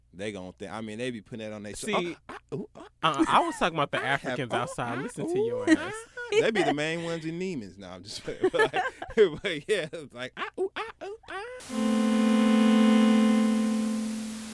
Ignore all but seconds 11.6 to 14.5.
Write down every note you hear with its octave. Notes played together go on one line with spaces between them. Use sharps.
A3 B3 C4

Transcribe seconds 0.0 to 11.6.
they gonna think. I mean, they be putting that on their. See, ah, ooh, ah, uh, I was talking about the I have- Africans oh, outside. ah, Listen to ooh, your ass. They be the main ones in Neiman's. Now I'm just, but, like, but yeah, it's like ah, ooh, ah, ooh, ah,